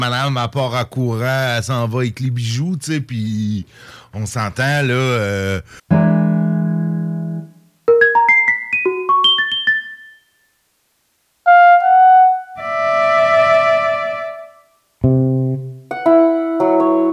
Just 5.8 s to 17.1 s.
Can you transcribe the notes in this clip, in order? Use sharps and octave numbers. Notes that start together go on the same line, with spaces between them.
E3 G#3 D4 E4 A#4
A#4
G#6
A#5
C7
B6
D#7
F#4
C#6
G7
A6
G7
A6
F5
F#5
D5 E5
C3
F#5
E4
F#3
C#5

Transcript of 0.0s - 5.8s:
madame à part à courant, elle s'en va avec les bijoux, tu sais, puis on s'entend, là, euh,